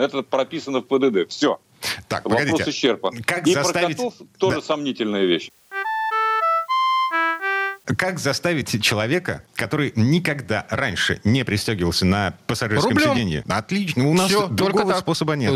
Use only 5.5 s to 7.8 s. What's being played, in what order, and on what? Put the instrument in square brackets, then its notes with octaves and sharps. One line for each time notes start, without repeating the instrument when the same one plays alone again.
[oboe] G4
A5
A4
E5
C6
E4
G4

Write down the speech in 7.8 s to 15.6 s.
Как заставить человека, который никогда раньше не пристегивался на пассажирском Рублем. сиденье? Отлично. У нас Все, другого способа нет.